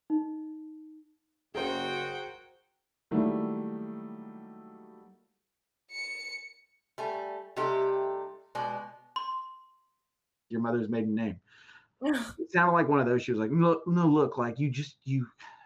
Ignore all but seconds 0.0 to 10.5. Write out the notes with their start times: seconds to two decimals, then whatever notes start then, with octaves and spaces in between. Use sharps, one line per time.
0.10 D#4
1.55 F#1 F#4 G#4 A#4 C5 G5
3.11 D#3 F#3 G3 A3 A#3 E4
5.92 C#7
6.98 G3 A3 G#5
7.56 C3 G3 A3 D#4 G4
8.55 B2 G#3 D5
9.16 C6